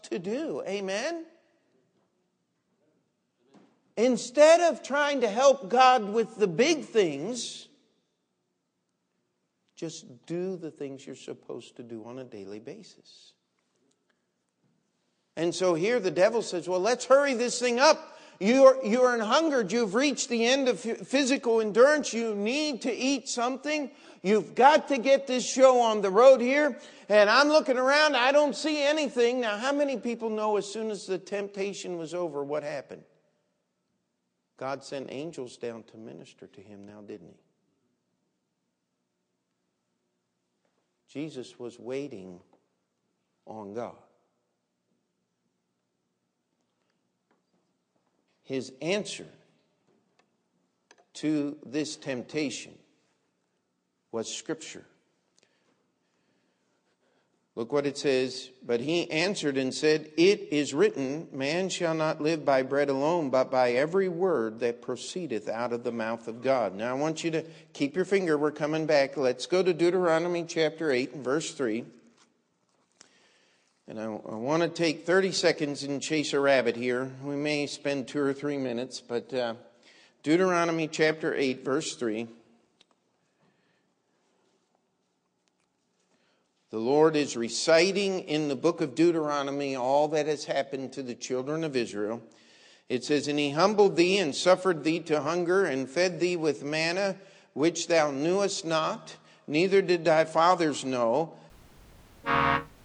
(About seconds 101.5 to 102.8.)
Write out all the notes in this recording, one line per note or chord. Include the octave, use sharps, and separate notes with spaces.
D#2 C#3 A#3